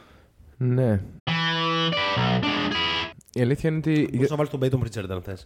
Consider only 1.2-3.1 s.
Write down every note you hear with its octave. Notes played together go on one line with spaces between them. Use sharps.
E3
B4 D5
B1
G#3 D4
E4 G#4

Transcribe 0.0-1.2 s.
Ναι.